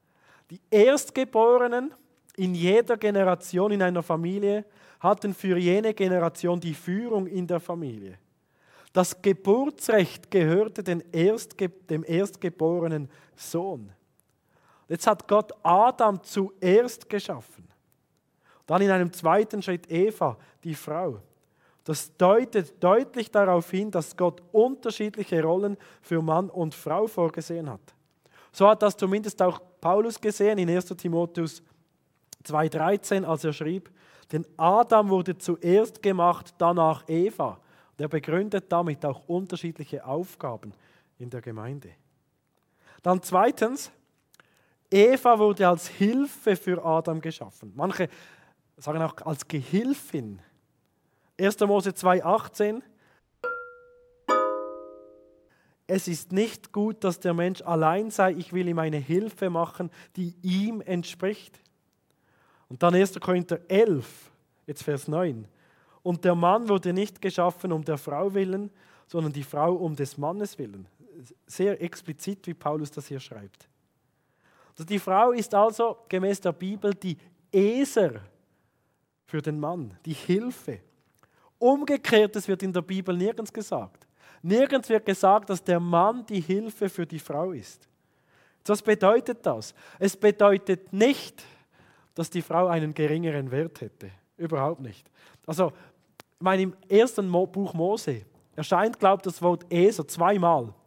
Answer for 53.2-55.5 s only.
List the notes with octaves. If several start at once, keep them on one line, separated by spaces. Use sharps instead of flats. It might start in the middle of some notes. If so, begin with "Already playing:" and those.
B4
D#4 F4 G#4 C5 D#5 D#6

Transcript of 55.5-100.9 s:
Es ist nicht gut, dass der Mensch allein sei, ich will ihm eine Hilfe machen, die ihm entspricht. Und dann 1. Korinther 11, jetzt Vers 9. Und der Mann wurde nicht geschaffen um der Frau willen, sondern die Frau um des Mannes willen. Sehr explizit, wie Paulus das hier schreibt. Also die Frau ist also gemäß der Bibel die Eser für den Mann, die Hilfe. Umgekehrtes wird in der Bibel nirgends gesagt. Nirgends wird gesagt, dass der Mann die Hilfe für die Frau ist. Was bedeutet das? Es bedeutet nicht, dass die Frau einen geringeren Wert hätte. Überhaupt nicht. Also, mein, im ersten Buch Mose erscheint, glaubt das Wort Eser zweimal.